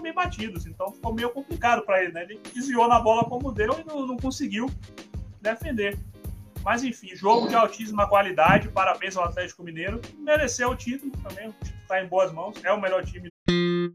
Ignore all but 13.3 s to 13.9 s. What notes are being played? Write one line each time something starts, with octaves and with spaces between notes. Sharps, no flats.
F3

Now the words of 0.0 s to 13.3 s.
bem batidos, então ficou meio complicado para ele, né? Ele desviou na bola como deu e não, não conseguiu defender. Mas enfim, jogo de altíssima qualidade. Parabéns ao Atlético Mineiro. Mereceu o título também. Está em boas mãos. É o melhor time